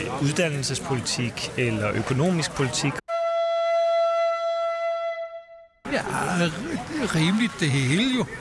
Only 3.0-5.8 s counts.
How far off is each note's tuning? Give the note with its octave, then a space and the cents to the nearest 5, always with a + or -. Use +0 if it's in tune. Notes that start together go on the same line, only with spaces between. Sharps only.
E5 +30